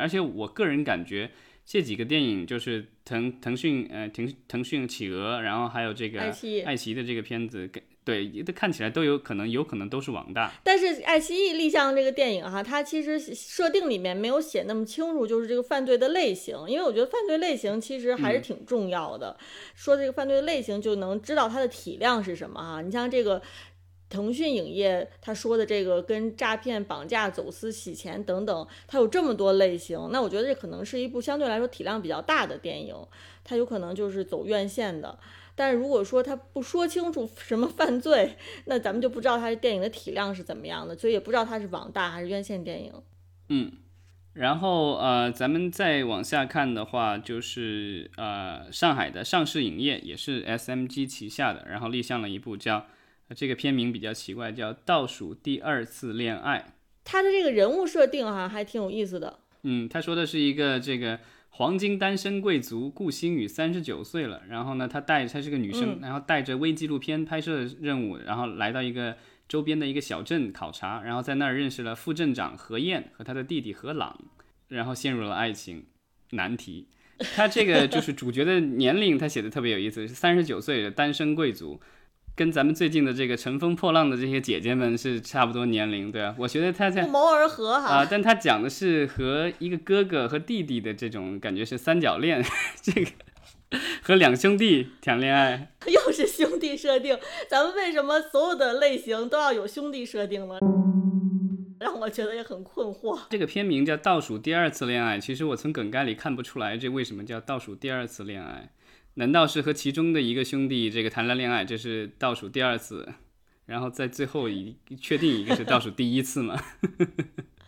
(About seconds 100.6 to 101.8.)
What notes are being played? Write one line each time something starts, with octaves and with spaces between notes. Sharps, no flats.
F#3 G3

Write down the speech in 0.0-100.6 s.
而且我个人感觉这几个电影就是腾腾讯呃腾腾讯企鹅，然后还有这个爱奇艺爱奇艺的这个片子给。对，这看起来都有可能，有可能都是网大。但是爱奇艺立项这个电影哈，它其实设定里面没有写那么清楚，就是这个犯罪的类型。因为我觉得犯罪类型其实还是挺重要的，说这个犯罪的类型就能知道它的体量是什么哈。你像这个腾讯影业他说的这个跟诈骗、绑架、走私、洗钱等等，它有这么多类型，那我觉得这可能是一部相对来说体量比较大的电影，它有可能就是走院线的。但是如果说他不说清楚什么犯罪，那咱们就不知道他电影的体量是怎么样的，所以也不知道他是网大还是院线电影。嗯，然后呃，咱们再往下看的话，就是呃，上海的上市影业也是 SMG 旗下的，然后立项了一部叫 这个片名比较奇怪，叫《倒数第二次恋爱》。他的这个人物设定哈还挺有意思的。嗯，他说的是一个这个。黄金单身贵族顾星宇三十九岁了，然后呢，他带她是个女生，然后带着微纪录片拍摄任务，然后来到一个周边的一个小镇考察，然后在那儿认识了副镇长何燕和他的弟弟何朗，然后陷入了爱情难题。他这个就是主角的年龄，他写的特别有意思，是三十九岁的单身贵族。跟咱们最近的这个乘风破浪的这些姐姐们是差不多年龄，对啊，我觉得他在不谋而合哈啊，但他讲的是和一个哥哥和弟弟的这种感觉是三角恋，这个和两兄弟谈恋爱，又是兄弟设定，咱们为什么所有的类型都要有兄弟设定呢？